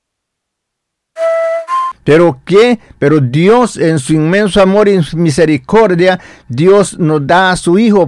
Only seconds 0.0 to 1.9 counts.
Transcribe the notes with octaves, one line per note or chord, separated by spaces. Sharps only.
E5
C6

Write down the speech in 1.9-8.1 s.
Pero qué, pero Dios en su inmenso amor y misericordia, Dios nos da a su Hijo.